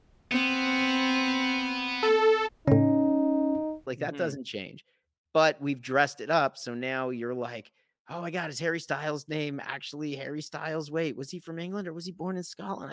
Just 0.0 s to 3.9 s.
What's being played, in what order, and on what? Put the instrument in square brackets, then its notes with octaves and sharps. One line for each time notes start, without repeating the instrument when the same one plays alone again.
[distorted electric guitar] B3 [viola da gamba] C4
[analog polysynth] A4
[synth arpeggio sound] A2 C#3 [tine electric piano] C#4 [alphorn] D#4